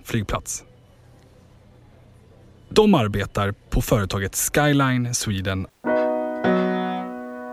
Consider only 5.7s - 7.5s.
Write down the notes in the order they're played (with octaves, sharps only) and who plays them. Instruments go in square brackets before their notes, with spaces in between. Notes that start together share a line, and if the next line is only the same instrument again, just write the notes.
[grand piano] B3 D#4 F#4 B4 D#5
[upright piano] F#3 [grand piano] B3 F#4 B4 D#5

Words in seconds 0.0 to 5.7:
flygplats. De arbetar på företaget Skyline Sweden